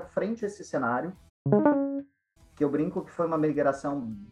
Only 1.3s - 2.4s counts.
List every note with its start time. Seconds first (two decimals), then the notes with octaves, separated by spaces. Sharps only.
1.46 C#3
1.52 G#3
1.59 D#4
1.65 D4
1.72 C#4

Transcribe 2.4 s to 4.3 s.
que eu brinco que foi uma migração